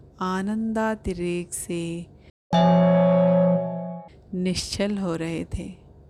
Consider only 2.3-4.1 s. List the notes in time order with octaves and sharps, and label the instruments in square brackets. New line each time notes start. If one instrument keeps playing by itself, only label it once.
[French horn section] B2 C#5 [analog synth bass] F3 [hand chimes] E5 G#5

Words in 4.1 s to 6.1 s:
निश्चल हो रहे थे।